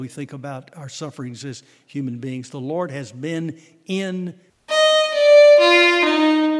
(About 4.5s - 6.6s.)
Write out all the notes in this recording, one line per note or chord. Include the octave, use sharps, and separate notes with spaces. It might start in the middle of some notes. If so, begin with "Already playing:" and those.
D#5
D5
F4
D#4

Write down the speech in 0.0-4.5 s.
we think about our sufferings as human beings. The Lord has been in